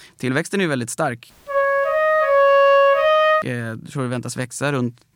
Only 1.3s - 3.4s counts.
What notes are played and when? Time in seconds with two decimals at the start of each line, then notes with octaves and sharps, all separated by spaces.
1.49 C#5
1.85 D#5
2.22 C#5
2.95 D#5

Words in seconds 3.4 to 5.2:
Eh, jag tror det väntas växa runt